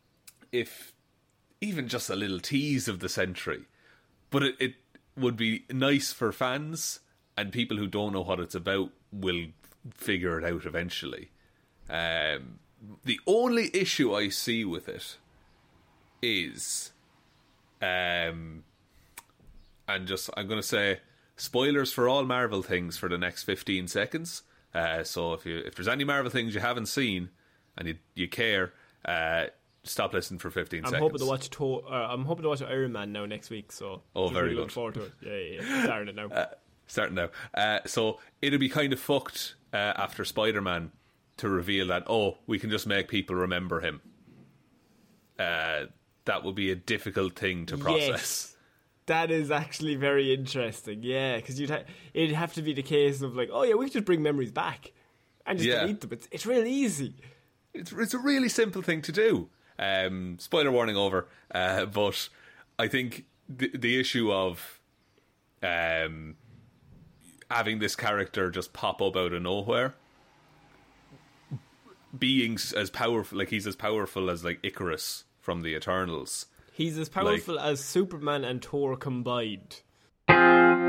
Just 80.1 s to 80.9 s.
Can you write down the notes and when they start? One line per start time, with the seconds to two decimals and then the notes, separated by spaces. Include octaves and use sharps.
80.29 F3 C4 F4 G#4 C5